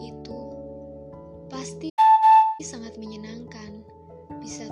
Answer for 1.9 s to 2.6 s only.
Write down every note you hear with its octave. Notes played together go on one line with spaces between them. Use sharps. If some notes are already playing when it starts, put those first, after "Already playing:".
A5
A5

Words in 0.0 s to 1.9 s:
itu pasti